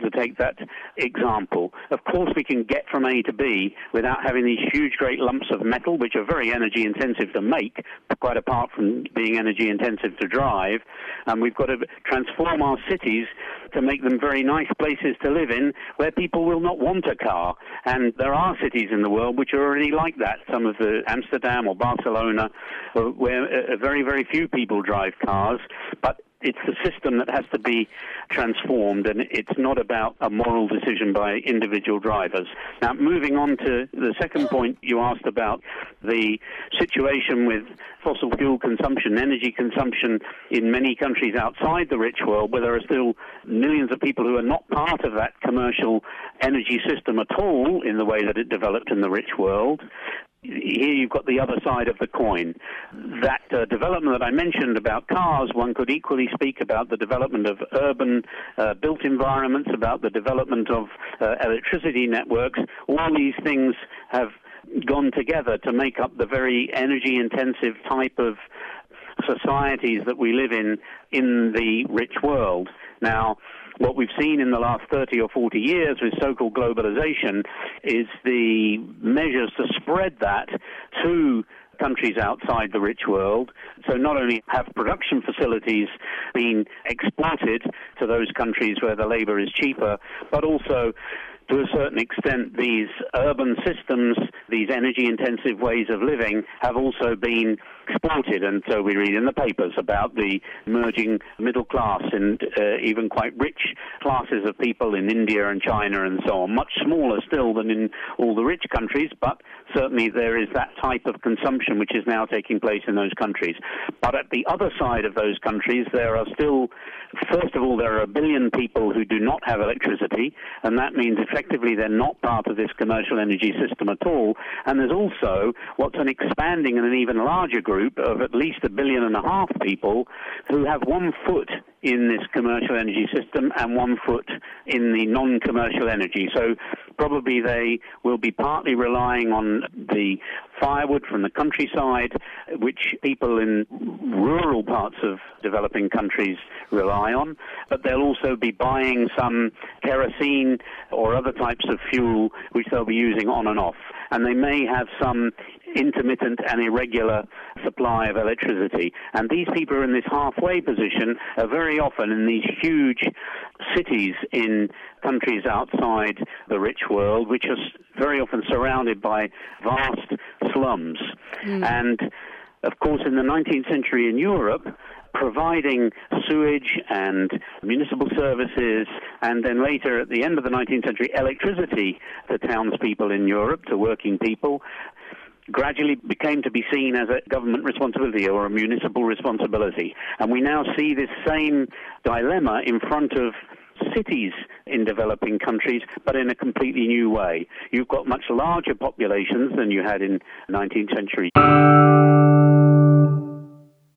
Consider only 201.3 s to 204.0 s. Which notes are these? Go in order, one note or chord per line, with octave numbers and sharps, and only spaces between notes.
D3 G4 E6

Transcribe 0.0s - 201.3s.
to take that example. Of course, we can get from A to B without having these huge, great lumps of metal, which are very energy intensive to make, quite apart from being energy intensive to drive. And we've got to transform our cities to make them very nice places to live in where people will not want a car. And there are cities in the world which are already like that. Some of the Amsterdam or Barcelona, where uh, very, very few people drive cars. But it's the system that has to be transformed, and it's not about a moral decision by individual drivers. Now, moving on to the second point you asked about the situation with fossil fuel consumption, energy consumption in many countries outside the rich world, where there are still millions of people who are not part of that commercial energy system at all in the way that it developed in the rich world here you've got the other side of the coin. That uh, development that I mentioned about cars, one could equally speak about the development of urban uh, built environments, about the development of uh, electricity networks. All these things have gone together to make up the very energy intensive type of societies that we live in in the rich world. Now, what we've seen in the last 30 or 40 years with so-called globalization is the measures to spread that to countries outside the rich world. So not only have production facilities been exported to those countries where the labor is cheaper, but also to a certain extent, these urban systems, these energy intensive ways of living, have also been exported. And so we read in the papers about the emerging middle class and uh, even quite rich classes of people in India and China and so on, much smaller still than in all the rich countries, but certainly there is that type of consumption which is now taking place in those countries. But at the other side of those countries, there are still, first of all, there are a billion people who do not have electricity, and that means effectively they're not part of this commercial energy system at all. And there's also what's an expanding and an even larger group of at least a billion and a half people who have one foot in this commercial energy system and one foot in the non-commercial energy. So probably they will be partly relying on the firewood from the countryside, which people in rural parts of developing countries rely on, but they'll also be buying some kerosene or other types of fuel which they'll be using on and off. And they may have some intermittent and irregular supply of electricity. And these people are in this halfway position uh, very often in these huge cities in countries outside the rich world, which are very often surrounded by vast slums. Mm. And of course, in the 19th century in Europe, providing sewage and municipal services, and then later at the end of the 19th century, electricity to townspeople in Europe, to working people, gradually became to be seen as a government responsibility or a municipal responsibility. And we now see this same dilemma in front of cities in developing countries, but in a completely new way. You've got much larger populations than you had in 19th century